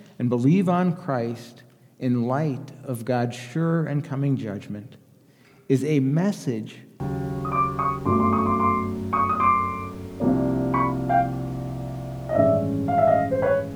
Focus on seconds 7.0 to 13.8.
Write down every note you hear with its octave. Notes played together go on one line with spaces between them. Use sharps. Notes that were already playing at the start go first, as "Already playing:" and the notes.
Already playing: D#2 C#3 F#3
D#6
C6 D6
C#6 D#6
G1 F#2 D3 F#3 A3 C6 D6
C6 D6
C#6 D#6
C6 D6
C6 D6
C#6 D#6
D#6
C6 D6
C2 C3 F3 A#3 D4
B5 C#6
F5 G5
D#5
A1 G2 D#3 G#3 C#4 D5 E5
F5
E5
D#5 F5
C5
B4 C#5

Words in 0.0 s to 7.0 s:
and believe on Christ in light of God's sure and coming judgment, is a message